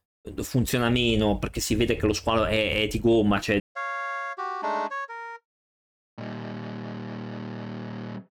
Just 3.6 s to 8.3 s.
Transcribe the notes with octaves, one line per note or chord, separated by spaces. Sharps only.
C#5 F5
F#4 G4
G#3 A3 D4 D#4
C#5
A#4
A#2 G3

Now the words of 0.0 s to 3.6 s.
funziona meno perché si vede che lo squalo è, è di gomma, cioè